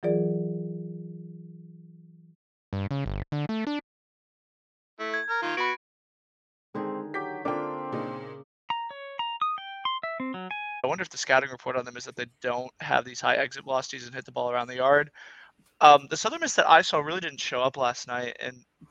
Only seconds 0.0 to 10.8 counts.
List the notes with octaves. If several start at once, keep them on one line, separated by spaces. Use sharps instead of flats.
E3 F#3 F4 G#4 A#4 D5
G2
C#3
G1
D3
A3
D4
A3 E4
G#6
A#4 F6
D#3 F4
B3 F#4 B5 D7
D3 D#3 G#3 C4 G#4
F#3 G4 D6 G6 B6
D3 A#3 C4 D4 F4 G5 D6
A#2 C#3 D#4
A#5
C#5
A#5
D#6
G5
C6
E5
C4
F#3
G#5